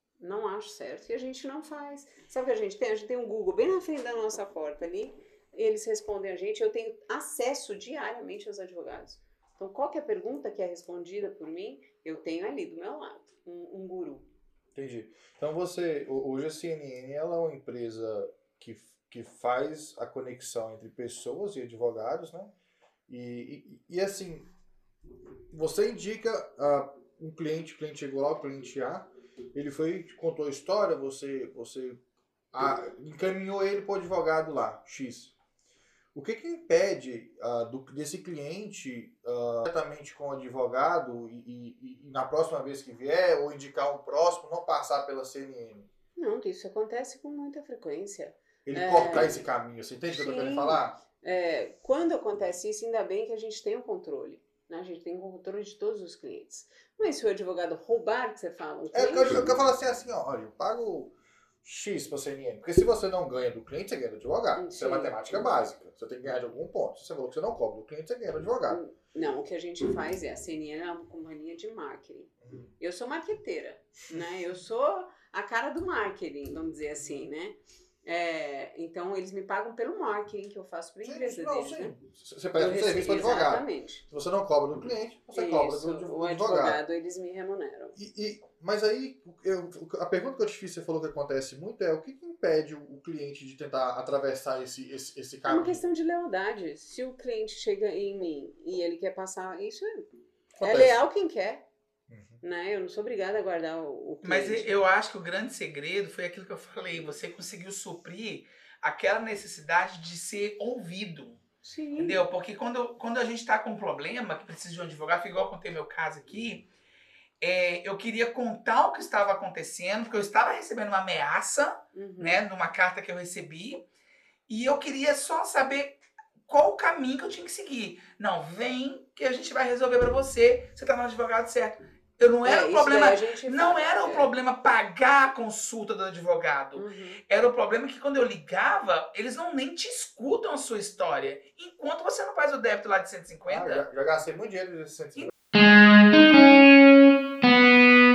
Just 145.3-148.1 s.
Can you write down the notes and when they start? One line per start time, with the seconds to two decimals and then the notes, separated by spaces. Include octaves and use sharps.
145.55 G#3
146.13 D#4
146.34 C#4
147.43 B3